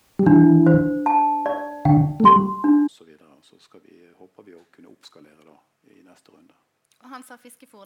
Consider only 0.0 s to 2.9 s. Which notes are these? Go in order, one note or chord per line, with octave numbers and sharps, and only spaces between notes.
G3
E3 D4
C5
A5
D5
D3 G5
A3
G3 C6
D4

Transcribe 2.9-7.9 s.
Så, videre. så vi, håper vi å kunne oppskalere da, i neste runde. Og han sa fiskefôr.